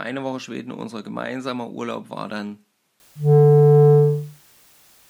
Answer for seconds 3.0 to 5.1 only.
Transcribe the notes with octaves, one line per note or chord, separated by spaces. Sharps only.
D3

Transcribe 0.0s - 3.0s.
eine Woche Schweden, unser gemeinsamer Urlaub war dann